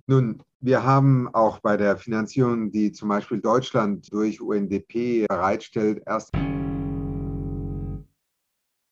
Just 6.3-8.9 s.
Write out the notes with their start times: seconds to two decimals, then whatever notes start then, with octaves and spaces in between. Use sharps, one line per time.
6.33 F#1 D#3 G3 C#4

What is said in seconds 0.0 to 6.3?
Nun, wir haben auch bei der Finanzierung, die zum Beispiel Deutschland durch UNDP bereitstellt, erst